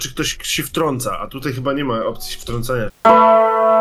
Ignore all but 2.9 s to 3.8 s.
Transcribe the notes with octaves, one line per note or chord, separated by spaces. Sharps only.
A3 B4